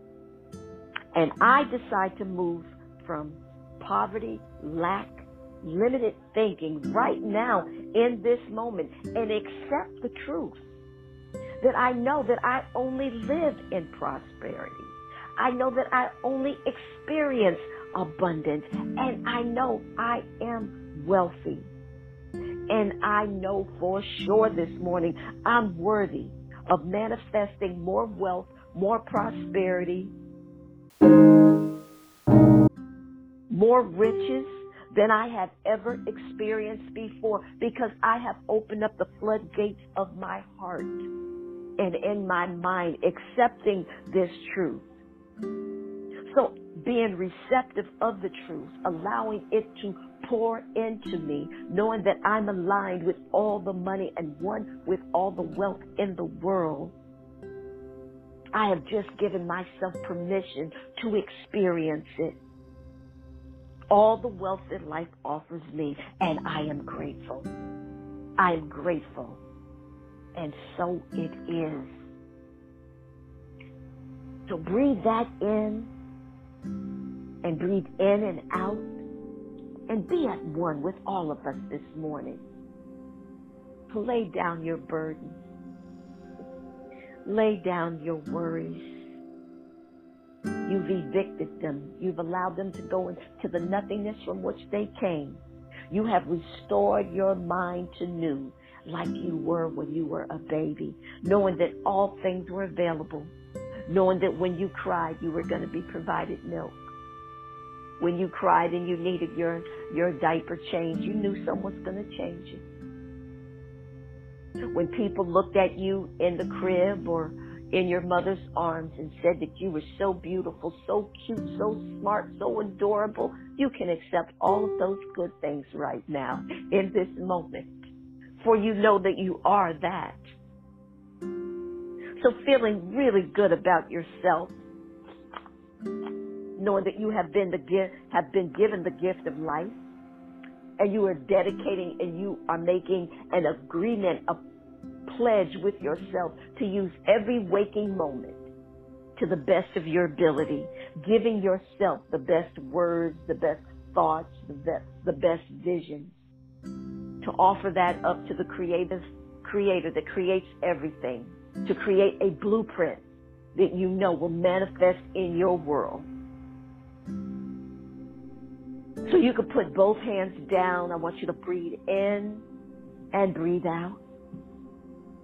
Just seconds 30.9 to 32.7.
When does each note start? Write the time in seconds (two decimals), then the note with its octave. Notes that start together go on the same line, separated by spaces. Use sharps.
31.01 D#3 G#3 D#4 G#4 C5
32.27 C2 A#2 G#3 D#4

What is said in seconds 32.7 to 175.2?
more riches than I have ever experienced before because I have opened up the floodgates of my heart and in my mind accepting this truth. So being receptive of the truth, allowing it to pour into me, knowing that I'm aligned with all the money and one with all the wealth in the world. I have just given myself permission to experience it all the wealth that life offers me, and I am grateful. I am grateful. And so it is. So breathe that in and breathe in and out and be at one with all of us this morning. Lay down your burdens. Lay down your worries. You've evicted them. You've allowed them to go into the nothingness from which they came. You have restored your mind to new, like you were when you were a baby, knowing that all things were available, knowing that when you cried, you were going to be provided milk. When you cried and you needed your, your diaper change, you knew someone was going to change it. When people looked at you in the crib or in your mother's arms and said that you were so beautiful, so cute, so smart, so adorable, you can accept all of those good things right now in this moment. For you know that you are that. So feeling really good about yourself, knowing that you have been the gift, have been given the gift of life, and you are dedicating and you are making an agreement, a pledge with yourself to use every waking moment to the best of your ability, giving yourself the best words, the best thoughts, the best, the best visions, to offer that up to the creative creator that creates everything, to create a blueprint that you know will manifest in your world. So you can put both hands down. I want you to breathe in and breathe out.